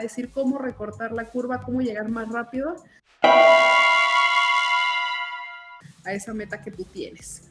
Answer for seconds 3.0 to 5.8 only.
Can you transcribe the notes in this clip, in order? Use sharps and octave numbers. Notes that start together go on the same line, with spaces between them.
E5 F5 G5 B5 C#6